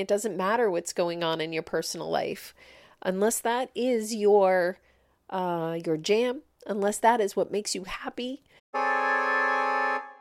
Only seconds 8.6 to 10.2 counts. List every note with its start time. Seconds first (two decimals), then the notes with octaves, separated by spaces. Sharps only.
8.74 C4 G#4 A4 C#5 D5 G#5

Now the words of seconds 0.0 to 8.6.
It doesn't matter what's going on in your personal life. Unless that is your uh, your jam, unless that is what makes you happy,